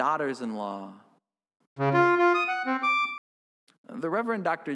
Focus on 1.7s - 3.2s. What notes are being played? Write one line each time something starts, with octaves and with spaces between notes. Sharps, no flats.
C#3
F4
F4
D#6
F#5
C4
D6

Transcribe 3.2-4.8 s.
The Reverend Dr.